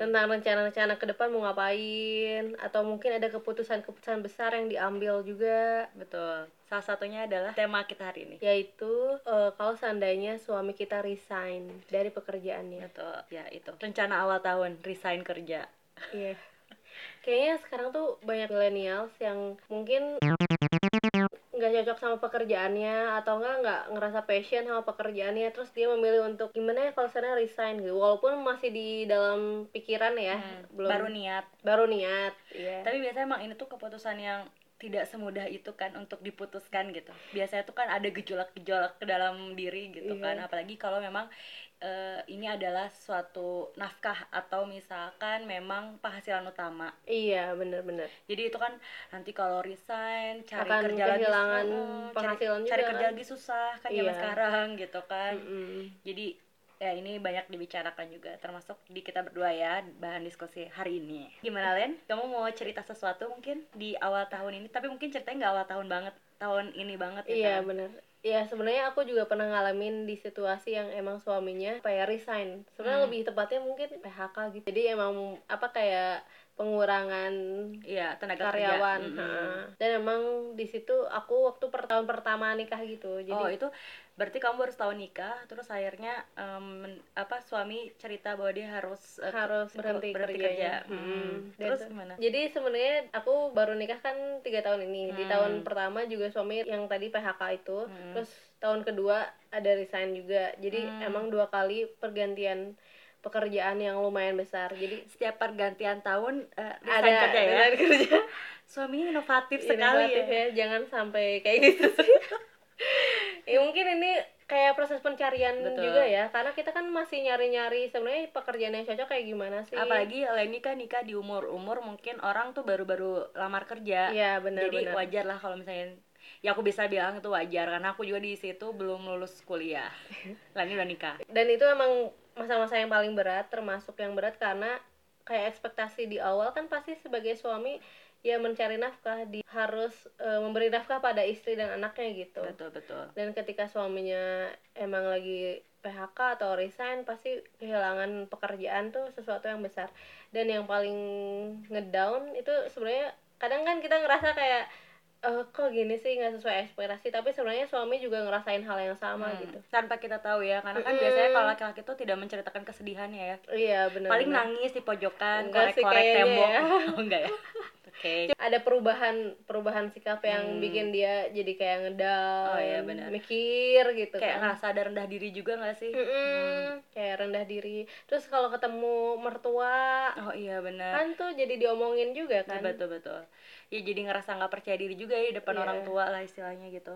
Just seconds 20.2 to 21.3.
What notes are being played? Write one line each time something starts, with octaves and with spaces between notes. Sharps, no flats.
D3
E3
F3
E3
D3
E3
G3
A3
A3
G3